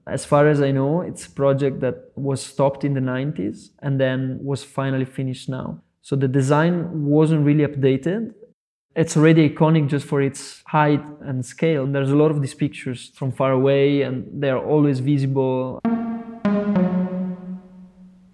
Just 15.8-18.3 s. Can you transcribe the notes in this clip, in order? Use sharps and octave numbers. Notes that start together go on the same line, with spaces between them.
A#3
G#3
F#3